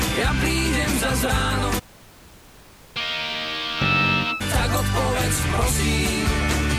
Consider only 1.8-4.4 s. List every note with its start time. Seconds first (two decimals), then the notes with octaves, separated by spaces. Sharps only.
2.97 A#3 D#4
3.81 F#1 G2 E6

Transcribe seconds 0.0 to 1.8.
ja prídem za ráno,